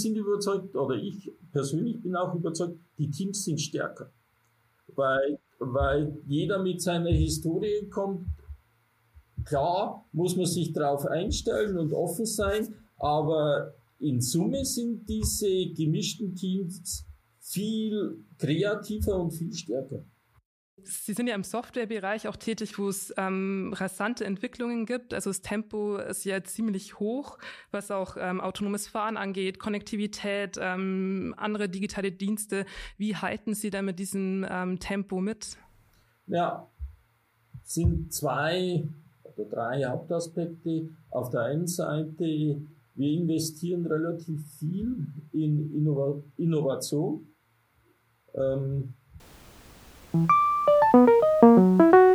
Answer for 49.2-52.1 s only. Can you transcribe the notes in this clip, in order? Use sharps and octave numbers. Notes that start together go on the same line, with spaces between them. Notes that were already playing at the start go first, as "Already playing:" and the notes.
E3
D6
D5
A5
B3
A#4
D#5
A#3
F#3
E4
F#4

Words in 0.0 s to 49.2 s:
sind überzeugt, oder ich persönlich bin auch überzeugt, die Teams sind stärker. Weil weil jeder mit seiner Historie kommt. Klar muss man sich darauf einstellen und offen sein, aber in Summe sind diese gemischten Teams viel kreativer und viel stärker. Sie sind ja im Softwarebereich auch tätig, wo es ähm, rasante Entwicklungen gibt. Also das Tempo ist ja ziemlich hoch, was auch ähm, autonomes Fahren angeht, Konnektivität, ähm, andere digitale Dienste. Wie halten Sie da mit diesem ähm, Tempo mit? Ja, sind zwei oder drei Hauptaspekte. Auf der einen Seite, wir investieren relativ viel in Innova Innovation. Ähm,